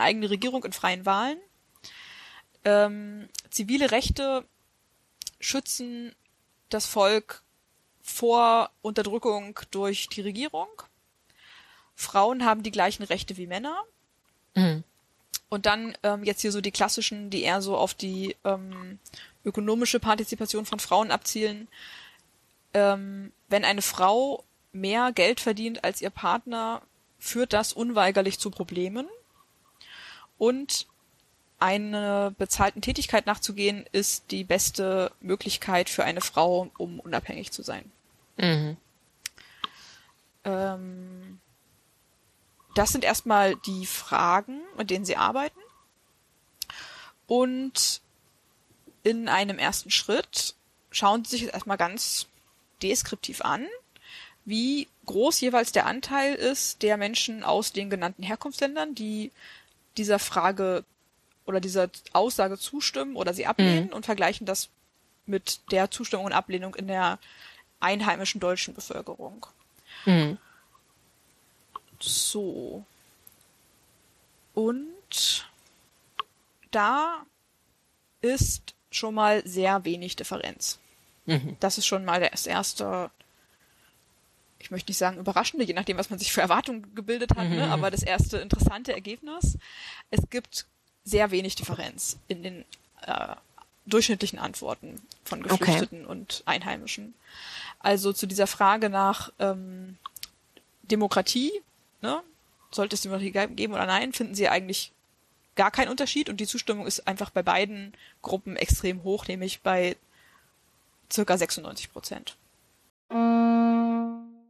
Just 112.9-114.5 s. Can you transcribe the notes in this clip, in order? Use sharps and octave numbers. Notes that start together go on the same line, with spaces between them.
A#3